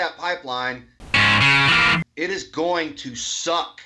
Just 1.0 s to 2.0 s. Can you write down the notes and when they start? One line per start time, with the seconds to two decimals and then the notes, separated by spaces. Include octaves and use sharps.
1.15 G#2 C#4
1.41 C#3
1.68 E3 A#3